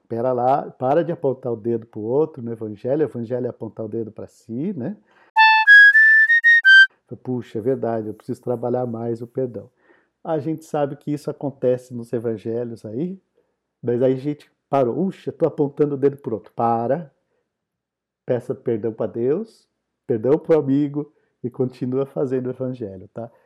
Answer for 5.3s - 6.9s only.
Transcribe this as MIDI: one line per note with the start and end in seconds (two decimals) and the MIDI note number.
5.36 5.65 81
5.67 5.92 92
5.94 6.27 93
6.28 6.38 94
6.44 6.59 94
6.65 6.83 91